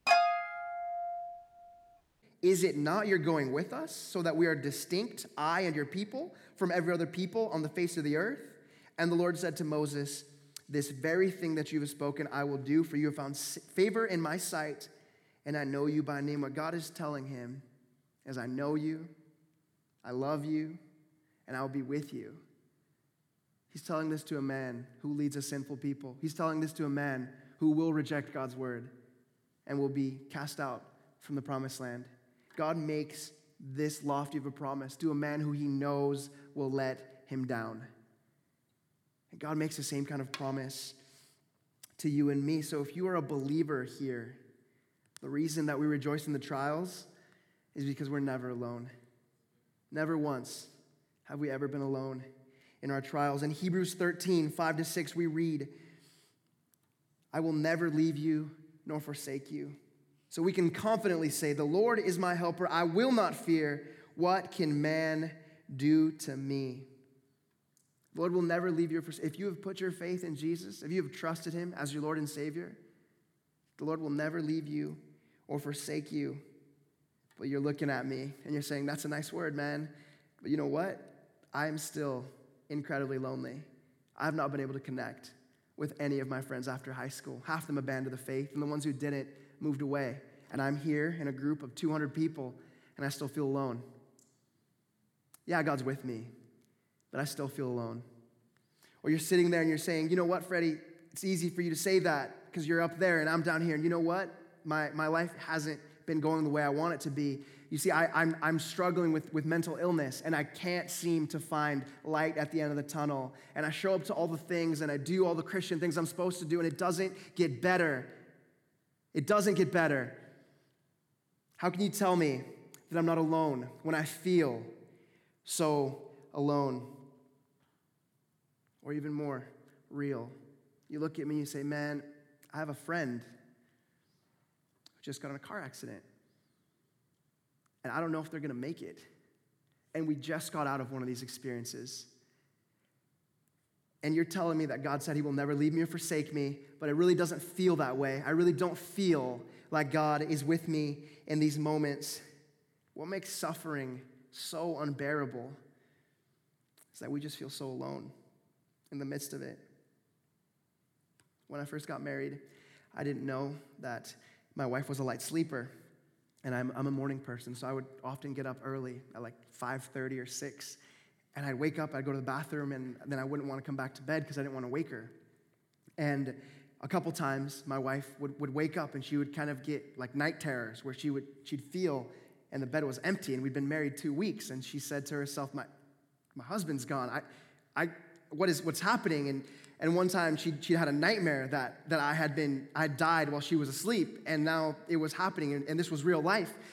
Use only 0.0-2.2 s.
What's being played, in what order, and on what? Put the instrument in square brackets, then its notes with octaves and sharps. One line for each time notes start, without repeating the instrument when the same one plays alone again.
[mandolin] F5 G#5 D#6